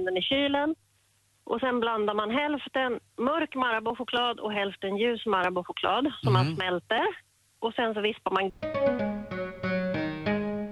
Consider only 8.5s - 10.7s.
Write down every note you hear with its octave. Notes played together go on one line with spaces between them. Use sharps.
D#4
C#4
B3
G#3
F#3
F#3
D#3
G#3